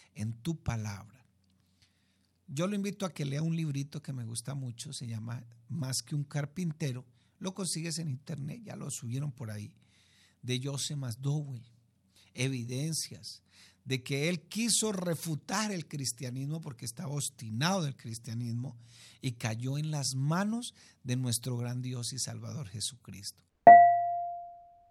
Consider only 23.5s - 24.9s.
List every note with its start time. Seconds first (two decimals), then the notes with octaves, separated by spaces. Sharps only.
23.67 F5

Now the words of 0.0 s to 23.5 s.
en tu palabra. Yo lo invito a que lea un librito que me gusta mucho, se llama Más que un carpintero, lo consigues en internet, ya lo subieron por ahí, de Joseph McDowell, evidencias, de que él quiso refutar el cristianismo porque estaba obstinado del cristianismo y cayó en las manos de nuestro gran Dios y Salvador Jesucristo.